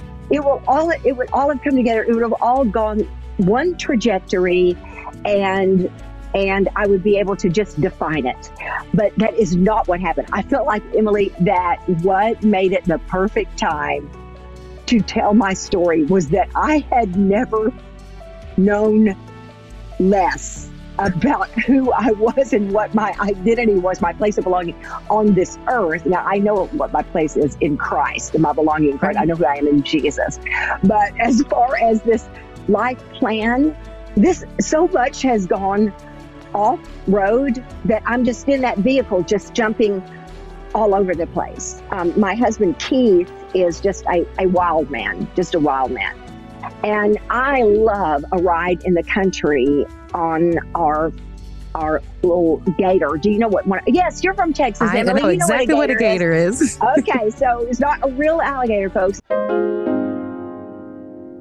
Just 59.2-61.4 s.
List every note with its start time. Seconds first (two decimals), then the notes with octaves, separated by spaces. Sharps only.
59.30 C5 D#5
59.49 F4 G#4
59.86 C4 D#4